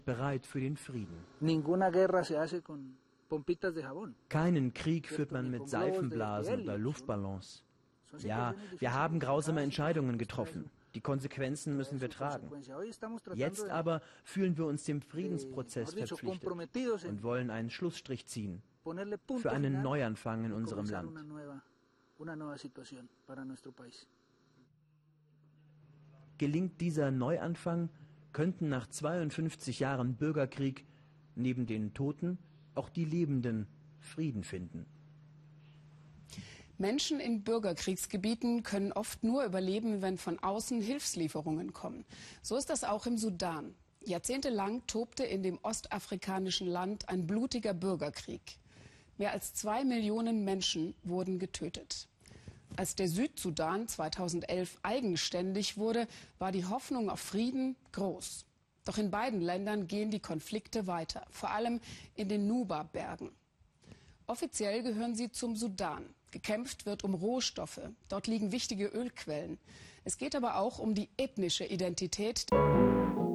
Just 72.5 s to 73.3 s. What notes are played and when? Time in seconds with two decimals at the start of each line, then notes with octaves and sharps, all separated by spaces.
72.52 D2 G#3 B4 C#5 B5
72.73 A#1 G3 B3
73.17 F3 A#3 G#4